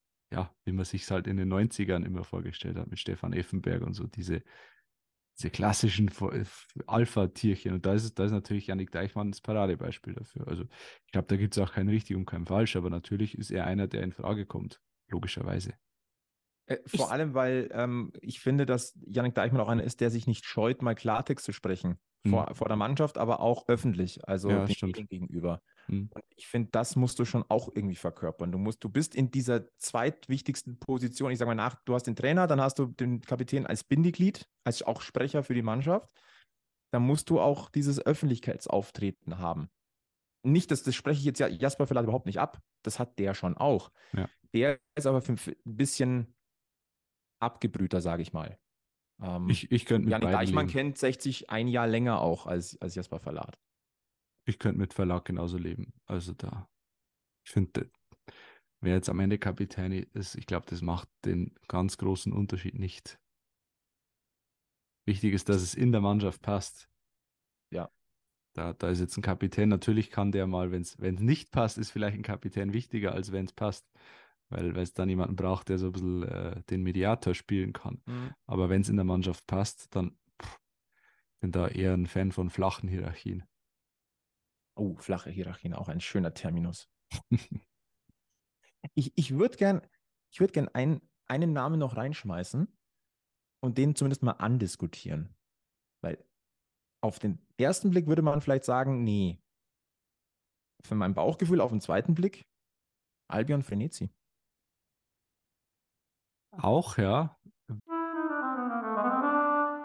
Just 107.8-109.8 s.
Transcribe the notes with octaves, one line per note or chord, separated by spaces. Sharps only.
E4
D#4
D4
C4
B3
A#3
A3
G#3
B3
C4
D4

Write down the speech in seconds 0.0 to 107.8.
ja, wie man sich halt in den 90ern immer vorgestellt hat, mit Stefan Effenberg und so, diese, diese klassischen Alpha-Tierchen. Und da ist, da ist natürlich Janik Deichmann das Paradebeispiel dafür. Also ich glaube, da gibt es auch kein richtig und kein falsch, aber natürlich ist er einer, der in Frage kommt, logischerweise. Äh, vor ich, allem, weil ähm, ich finde, dass Janik Deichmann auch einer ist, der sich nicht scheut, mal Klartext zu sprechen vor, hm. vor der Mannschaft, aber auch öffentlich, also ja, den gegenüber. Hm. Und ich finde, das musst du schon auch irgendwie verkörpern. Du musst, du bist in dieser zweitwichtigsten Position. Ich sage mal nach, du hast den Trainer, dann hast du den Kapitän als Bindeglied, als auch Sprecher für die Mannschaft. Dann musst du auch dieses Öffentlichkeitsauftreten haben. Nicht, dass das spreche ich jetzt ja Jasper vielleicht überhaupt nicht ab. Das hat der schon auch. Ja. Der ist aber für ein bisschen abgebrühter, sage ich mal. Ähm, ich, ich könnte mit Janik Deichmann leben. kennt 60 ein Jahr länger auch als, als Jasper Verlat. Ich könnte mit Verlag genauso leben. Also da, ich finde, wer jetzt am Ende Kapitän ist, ich glaube, das macht den ganz großen Unterschied nicht. Wichtig ist, dass es in der Mannschaft passt. Ja. Da, da ist jetzt ein Kapitän. Natürlich kann der mal, wenn es nicht passt, ist vielleicht ein Kapitän wichtiger, als wenn es passt weil es dann jemanden braucht, der so ein bisschen äh, den Mediator spielen kann. Mhm. Aber wenn es in der Mannschaft passt, dann pff, bin da eher ein Fan von flachen Hierarchien. Oh, flache Hierarchien, auch ein schöner Terminus. ich ich würde gern, ich würde gern ein, einen Namen noch reinschmeißen und den zumindest mal andiskutieren. Weil auf den ersten Blick würde man vielleicht sagen, nee. Für mein Bauchgefühl auf den zweiten Blick, Albion Frenetzi. Auch, ja.